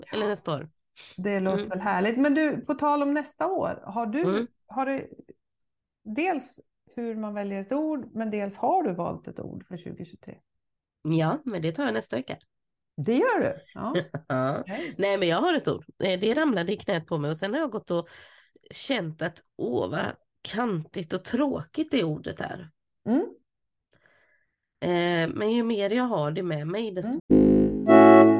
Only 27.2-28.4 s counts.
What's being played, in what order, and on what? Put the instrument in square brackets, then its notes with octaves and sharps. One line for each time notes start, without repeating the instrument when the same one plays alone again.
[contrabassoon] G#1
[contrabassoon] A2 [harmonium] C#4 F#4 E5